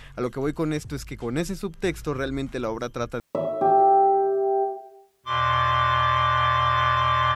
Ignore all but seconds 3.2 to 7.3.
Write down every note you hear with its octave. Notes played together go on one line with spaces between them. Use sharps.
E5
G4
E2 B2 C6 D6